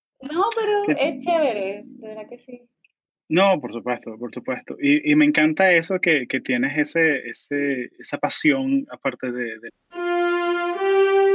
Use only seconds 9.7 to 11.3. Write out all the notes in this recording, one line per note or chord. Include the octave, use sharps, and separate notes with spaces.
F4
G4